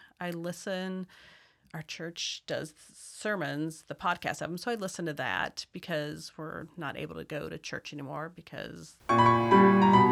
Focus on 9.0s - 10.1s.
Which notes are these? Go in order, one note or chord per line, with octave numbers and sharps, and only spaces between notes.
A#2 C#6
B5
C#6
G3 B5
A#5
B2 B5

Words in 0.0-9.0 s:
I listen our church does sermons, the podcast of them. So I listen to that because we're not able to go to church anymore because